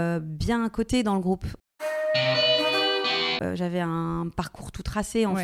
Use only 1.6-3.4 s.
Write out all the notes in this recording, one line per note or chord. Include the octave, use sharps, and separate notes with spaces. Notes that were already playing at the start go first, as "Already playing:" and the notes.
D#5
C3
B4
D#4
G4
B3 E4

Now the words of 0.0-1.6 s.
bien à côté dans le groupe.